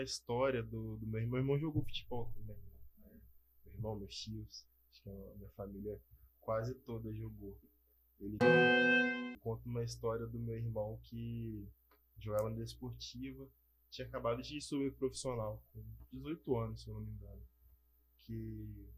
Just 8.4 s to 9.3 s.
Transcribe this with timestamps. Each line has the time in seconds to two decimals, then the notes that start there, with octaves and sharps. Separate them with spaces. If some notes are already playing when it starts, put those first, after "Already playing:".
8.41 E3 B3 F#4 C5 G#5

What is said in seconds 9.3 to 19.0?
conta uma história do meu irmão que jogava na desportiva, tinha acabado de subir pro profissional, com 18 anos, se eu não me engano. Que